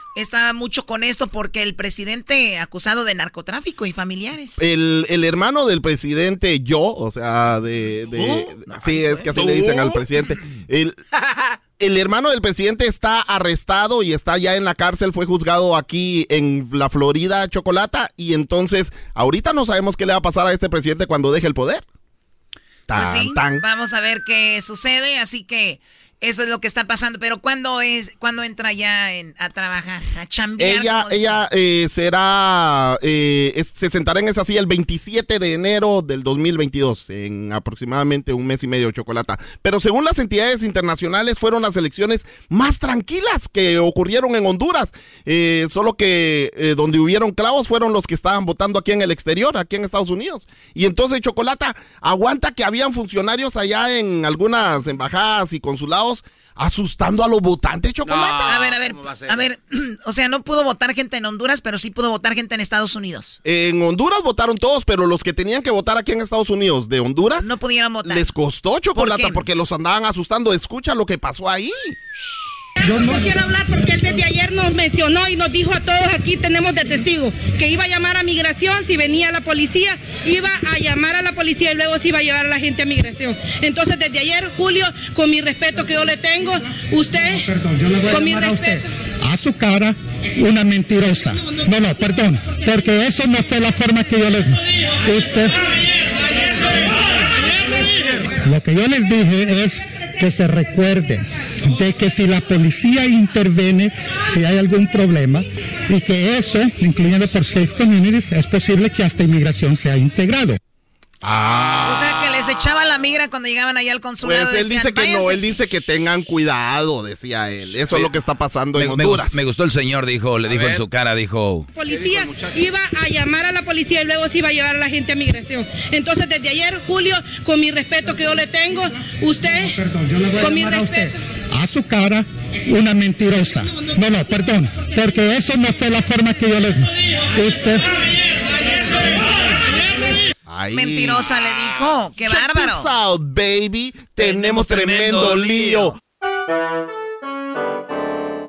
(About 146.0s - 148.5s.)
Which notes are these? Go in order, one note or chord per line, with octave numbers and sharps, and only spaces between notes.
G4 F#5
E3
A4
C#4
D3 D#3 G3 B3
F#2 D3 G#3 A3 C4 D4